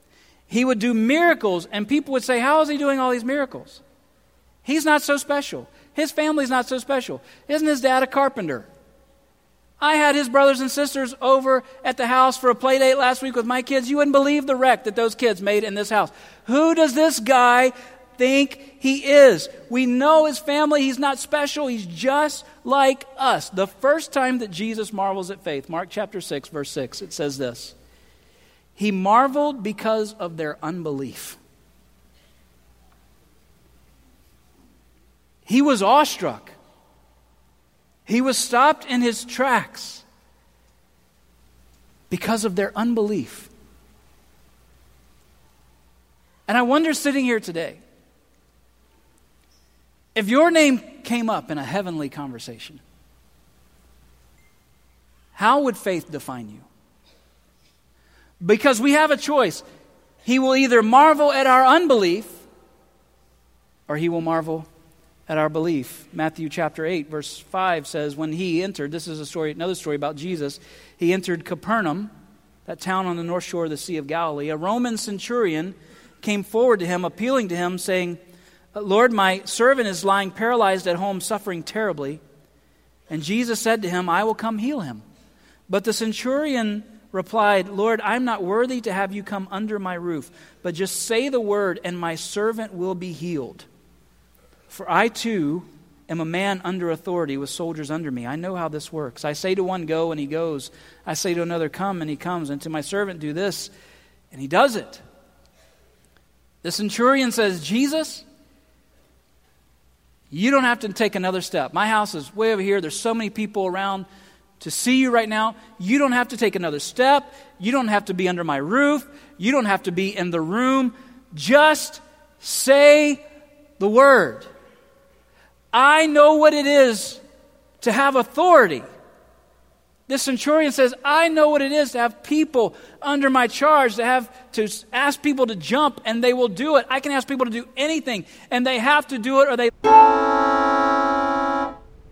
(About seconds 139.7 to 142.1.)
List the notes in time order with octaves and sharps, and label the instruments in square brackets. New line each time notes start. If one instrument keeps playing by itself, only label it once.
[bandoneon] C4 C#4 E4 [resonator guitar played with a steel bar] A4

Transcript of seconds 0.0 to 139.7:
He would do miracles, and people would say, How is he doing all these miracles? He's not so special. His family's not so special. Isn't his dad a carpenter? I had his brothers and sisters over at the house for a play date last week with my kids. You wouldn't believe the wreck that those kids made in this house. Who does this guy think he is? We know his family. He's not special. He's just like us. The first time that Jesus marvels at faith, Mark chapter 6, verse 6, it says this He marveled because of their unbelief. He was awestruck. He was stopped in his tracks because of their unbelief. And I wonder, sitting here today, if your name came up in a heavenly conversation, how would faith define you? Because we have a choice. He will either marvel at our unbelief or he will marvel at our belief. Matthew chapter 8, verse 5 says, When he entered, this is a story, another story about Jesus, he entered Capernaum, that town on the north shore of the Sea of Galilee. A Roman centurion came forward to him, appealing to him, saying, Lord, my servant is lying paralyzed at home, suffering terribly. And Jesus said to him, I will come heal him. But the centurion replied, Lord, I'm not worthy to have you come under my roof, but just say the word, and my servant will be healed. For I too am a man under authority with soldiers under me. I know how this works. I say to one, Go, and he goes. I say to another, Come, and he comes. And to my servant, Do this, and he does it. The centurion says, Jesus, you don't have to take another step. My house is way over here. There's so many people around to see you right now. You don't have to take another step. You don't have to be under my roof. You don't have to be in the room. Just say the word. I know what it is to have authority. This centurion says, I know what it is to have people under my charge, to have to ask people to jump and they will do it. I can ask people to do anything and they have to do it or they